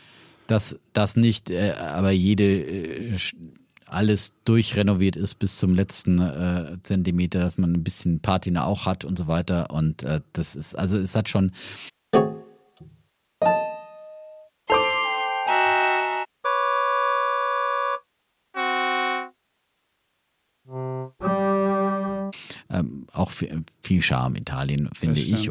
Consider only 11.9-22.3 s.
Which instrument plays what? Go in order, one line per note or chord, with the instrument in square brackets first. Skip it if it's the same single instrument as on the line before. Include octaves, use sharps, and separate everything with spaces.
[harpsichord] A3 C4 F#4 G#4 C#5
[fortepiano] D#5 A5
[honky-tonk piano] A4 C5 D6 [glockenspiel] A5 C7 F7 [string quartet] C6
[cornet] G5
[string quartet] F#4 D#5 E5 [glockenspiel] G#5 A#5 E7
[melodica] B4 C#5 D6
[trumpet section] C4 F#4
[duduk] C3
[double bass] G3 [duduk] G4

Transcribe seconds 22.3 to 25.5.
ähm, auch viel Charme Italien, finde ich.